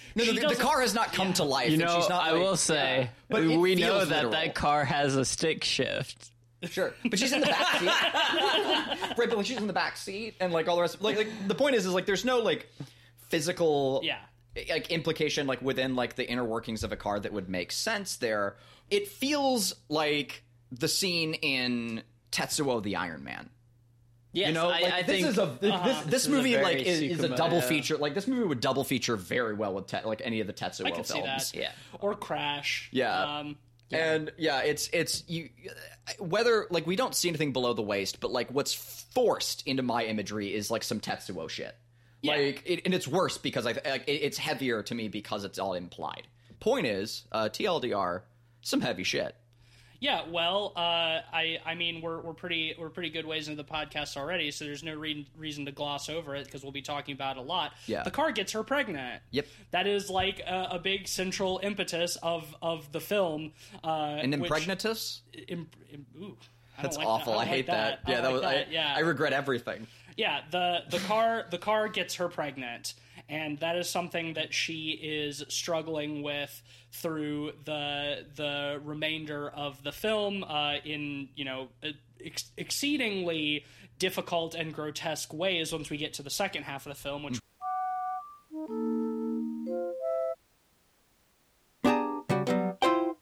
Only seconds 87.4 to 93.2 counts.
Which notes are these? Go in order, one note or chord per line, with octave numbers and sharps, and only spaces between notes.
F#5 D6
D#4
A#3 D#4 A4
F4 C5
E5
B3 D4 G4 G#4 A5 A#5
C#3 G3 F#4
F#3 G3 B3
E4 F4 C5 G5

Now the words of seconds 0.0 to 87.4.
no, she the, the car has not come to life. You and know, she's not I like- will say, yeah. But we know feels that literal. that car has a stick shift. Sure, but she's in the back seat, right? But like she's in the back seat, and like all the rest. Like, like the point is, is like there's no like physical, Yeah. like implication like within like the inner workings of a car that would make sense there. It feels like the scene in Tetsuo the Iron Man. Yes, You know, I, like I this think is a this, this, This is a movie very like is, is a double yeah. feature. Like this movie would double feature very well with te- like any of the Tetsuo I could see films. that. Yeah. Or Crash. Yeah. Um, And yeah, it's it's you whether like we don't see anything below the waist, but like what's forced into my imagery is like some Tetsuo shit. Yeah. Like, it, and it's worse because I like it, it's heavier to me because it's all implied. Point is, uh, TLDR, some heavy shit. Yeah, well, uh, I I mean we're we're pretty we're pretty good ways into the podcast already, so there's no re- reason to gloss over it because we'll be talking about it a lot. Yeah. the car gets her pregnant. Yep. that is like a, a big central impetus of of the film. Uh, And which- impregnatus? Im, im, ooh, That's like awful. that. I, don't hate like that. Yeah, don't that like was. that. I, yeah, I regret everything. Yeah. The the car the car gets her pregnant, and that is something that she is struggling with through the the remainder of the film uh, in you know ex- exceedingly difficult and grotesque ways once we get to the second half of the film which